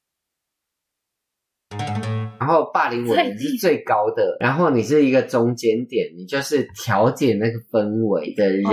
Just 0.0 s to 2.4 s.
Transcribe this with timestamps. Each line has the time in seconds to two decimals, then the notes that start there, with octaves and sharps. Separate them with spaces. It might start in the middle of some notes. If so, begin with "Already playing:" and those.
1.71 G#2
1.79 D3
1.87 G#2
1.95 A3
2.03 A2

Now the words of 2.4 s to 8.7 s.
然后霸凌我的人是最高的，然后你是一个中间点，你就是调解那个氛围的人。